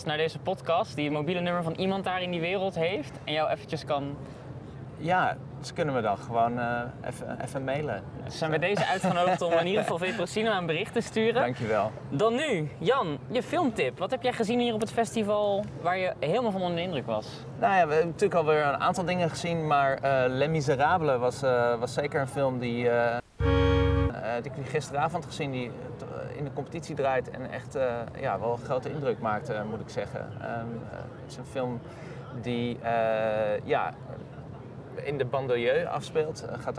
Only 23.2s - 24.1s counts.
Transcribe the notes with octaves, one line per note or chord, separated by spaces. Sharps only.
D2 G2 C#3 C#4 A#4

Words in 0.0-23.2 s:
naar deze podcast die het mobiele nummer van iemand daar in die wereld heeft en jou eventjes kan Ja, ze kunnen me dan gewoon eh, even, even mailen. Ze zijn bij deze uitgenodigd om in ieder geval Vetrocino een bericht te sturen. Dankjewel. Dan nu, Jan, je filmtip. Wat heb jij gezien hier op het festival waar je helemaal van onder de indruk was? Nou ja, we hebben natuurlijk alweer een aantal dingen gezien, maar eh Les Miserables was, eh, was zeker een film die,